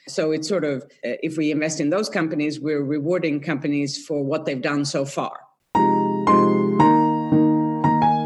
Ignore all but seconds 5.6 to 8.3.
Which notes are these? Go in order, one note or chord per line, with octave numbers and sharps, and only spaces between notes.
C3 F3 G#3 D#4 A#5
C3 F3 G#3 D#4 C6
D#3 A#3 D#4 A#5
D#3 A#3 D#4
D#3 A#3 D#4 A#5
G#5